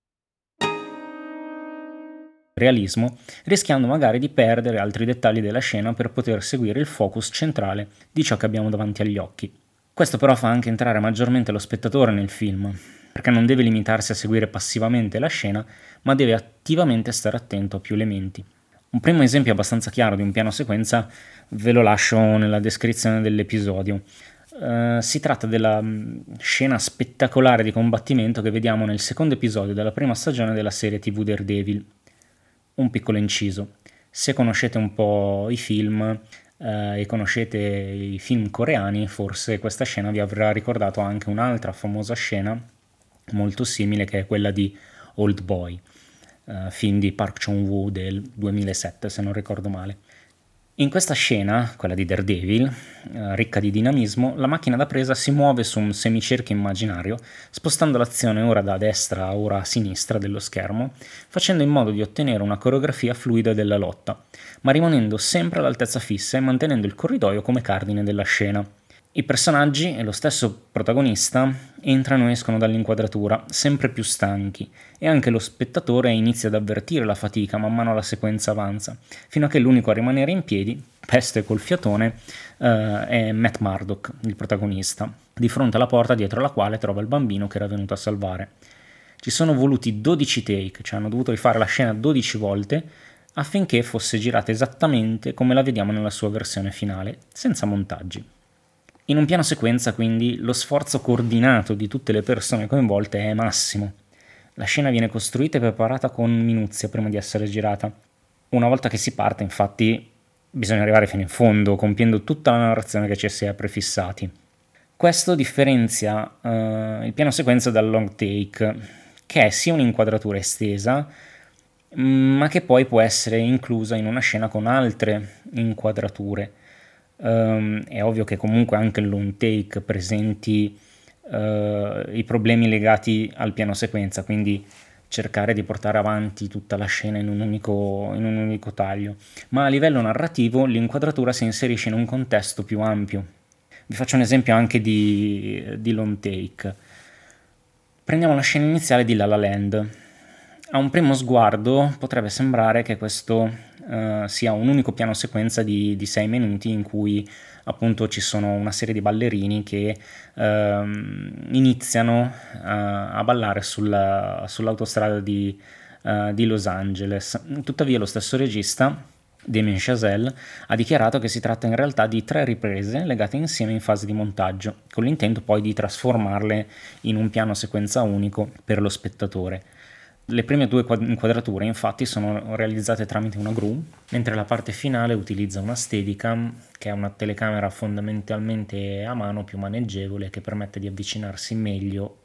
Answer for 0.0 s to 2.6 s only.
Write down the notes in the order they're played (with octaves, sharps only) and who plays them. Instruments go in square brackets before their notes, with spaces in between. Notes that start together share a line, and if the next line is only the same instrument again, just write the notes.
[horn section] C4 D4 D#4 [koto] G#4 A#5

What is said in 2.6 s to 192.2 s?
realismo, rischiando magari di perdere altri dettagli della scena per poter seguire il focus centrale di ciò che abbiamo davanti agli occhi. Questo però fa anche entrare maggiormente lo spettatore nel film, perché non deve limitarsi a seguire passivamente la scena, ma deve attivamente stare attento a più elementi. Un primo esempio abbastanza chiaro di un piano sequenza ve lo lascio nella descrizione dell'episodio. Uh, si tratta della mm, scena spettacolare di combattimento che vediamo nel secondo episodio della prima stagione della serie TV Daredevil. Un piccolo inciso. Se conoscete un po' i film uh, e conoscete i film coreani, forse questa scena vi avrà ricordato anche un'altra famosa scena molto simile che è quella di Old Boy uh, film di Park Chung-woo del 2007 se non ricordo male. In questa scena, quella di Daredevil, uh, ricca di dinamismo, la macchina da presa si muove su un semicerchio immaginario, spostando l'azione ora da destra ora a sinistra dello schermo, facendo in modo di ottenere una coreografia fluida della lotta, ma rimanendo sempre all'altezza fissa e mantenendo il corridoio come cardine della scena. I personaggi e lo stesso protagonista entrano e escono dall'inquadratura, sempre più stanchi, e anche lo spettatore inizia ad avvertire la fatica man mano la sequenza avanza, fino a che l'unico a rimanere in piedi, peste col fiatone, uh, è Matt Murdock, il protagonista, di fronte alla porta dietro la quale trova il bambino che era venuto a salvare. Ci sono voluti 12 take, cioè hanno dovuto rifare la scena 12 volte, affinché fosse girata esattamente come la vediamo nella sua versione finale, senza montaggi. In un piano sequenza, quindi, lo sforzo coordinato di tutte le persone coinvolte è massimo. La scena viene costruita e preparata con minuzia prima di essere girata. Una volta che si parte, infatti, bisogna arrivare fino in fondo, compiendo tutta la narrazione che ci si è prefissati. Questo differenzia uh, il piano sequenza dal long take, che è sia un'inquadratura estesa, ma che poi può essere inclusa in una scena con altre inquadrature. Um, è ovvio che comunque anche il long take presenti uh, i problemi legati al piano sequenza, quindi cercare di portare avanti tutta la scena in un, unico, in un unico taglio, ma a livello narrativo l'inquadratura si inserisce in un contesto più ampio. Vi faccio un esempio anche di, di long take. Prendiamo la scena iniziale di La La Land. A un primo sguardo potrebbe sembrare che questo uh, sia un unico piano sequenza di, di sei minuti in cui appunto ci sono una serie di ballerini che uh, iniziano uh, a ballare sulla, sull'autostrada di, uh, di, Los Angeles. Tuttavia lo stesso regista, Damien Chazelle, ha dichiarato che si tratta in realtà di tre riprese legate insieme in fase di montaggio, con l'intento poi di trasformarle in un piano sequenza unico per lo spettatore. Le prime due inquadrature infatti sono realizzate tramite una GRU, mentre la parte finale utilizza una Steadicam, che è una telecamera fondamentalmente a mano più maneggevole che permette di avvicinarsi meglio